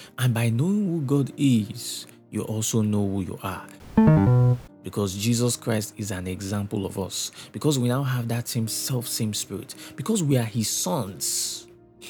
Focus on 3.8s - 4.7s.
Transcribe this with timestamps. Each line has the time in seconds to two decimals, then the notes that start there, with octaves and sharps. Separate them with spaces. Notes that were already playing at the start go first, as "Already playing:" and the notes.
3.97 A3
4.07 D#3
4.17 G2
4.26 B2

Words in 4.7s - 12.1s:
Because Jesus Christ is an example of us. Because we now have that same self, same spirit. Because we are his sons.